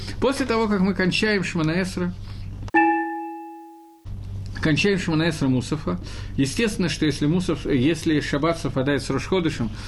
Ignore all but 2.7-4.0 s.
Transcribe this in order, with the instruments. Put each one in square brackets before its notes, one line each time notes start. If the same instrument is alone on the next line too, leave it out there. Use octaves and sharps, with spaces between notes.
[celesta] E4 G#5 A6 E7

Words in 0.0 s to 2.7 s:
После того, как мы кончаем Шманаэсра,